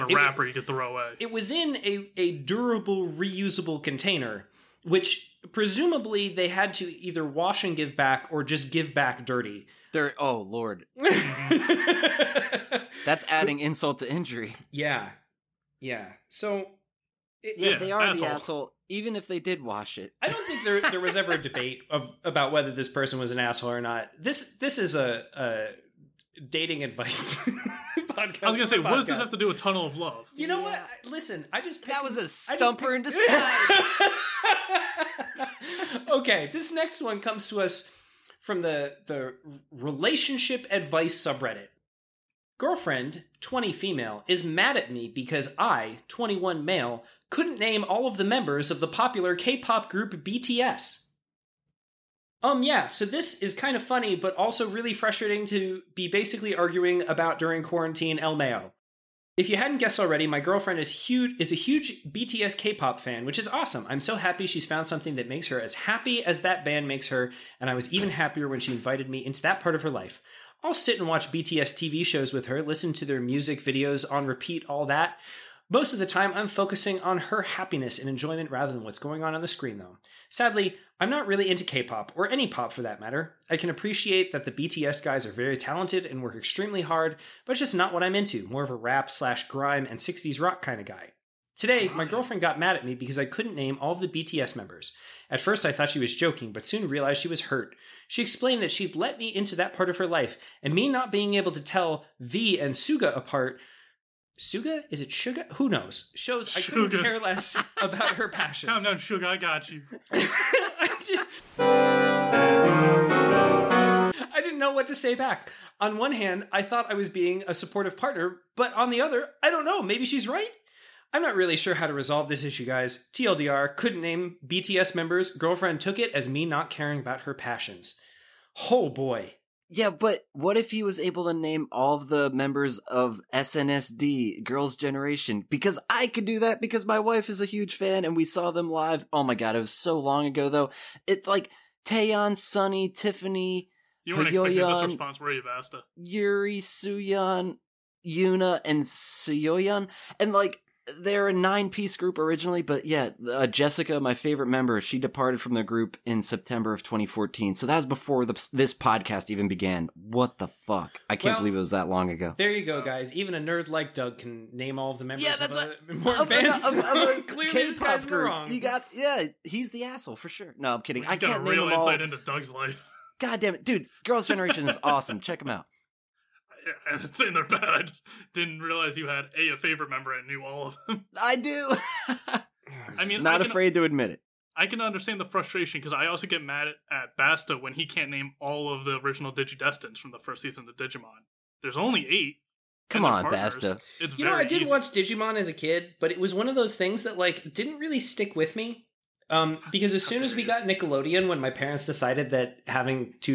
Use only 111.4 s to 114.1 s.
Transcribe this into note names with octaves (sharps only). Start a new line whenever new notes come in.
D3 G3 C4 B4
A#2 C#3 A#3 C4 C#4
D#3 F3
D#3 A3 C4 C#4 D#4 F#4
F#2 B2 D#3 G3
F#3 A#3 B3